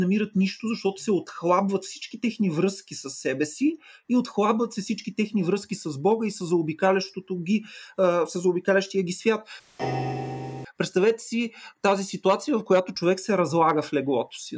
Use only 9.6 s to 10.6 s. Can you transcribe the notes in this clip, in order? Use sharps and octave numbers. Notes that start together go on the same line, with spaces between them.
E2 C3 D#3 F#3 B3